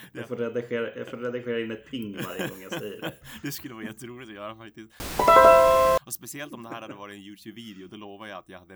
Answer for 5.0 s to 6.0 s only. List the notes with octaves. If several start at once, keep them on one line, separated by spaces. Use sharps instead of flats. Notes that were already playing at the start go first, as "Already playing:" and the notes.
B5
E5
C5
E5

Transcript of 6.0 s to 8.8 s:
Och speciellt om det här hade varit en YouTube-video, då lovar jag att jag hade